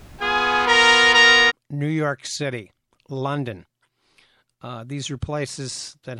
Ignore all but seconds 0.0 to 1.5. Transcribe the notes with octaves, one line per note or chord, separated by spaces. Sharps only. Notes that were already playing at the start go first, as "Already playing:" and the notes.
B3 F4 G#4 G#5
A#4 A#5
A#4 A#5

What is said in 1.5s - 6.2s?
New York City, London. Uh, these are places that